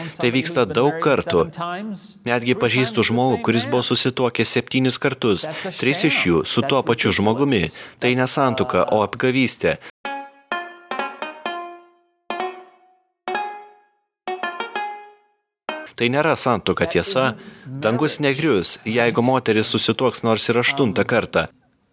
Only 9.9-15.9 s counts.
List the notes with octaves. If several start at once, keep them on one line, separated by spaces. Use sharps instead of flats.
C#4
F4
C4
C#4
D#4
F4
F4
F#4
F#4
G#4
F#4
F4
A#4
G#4
D#4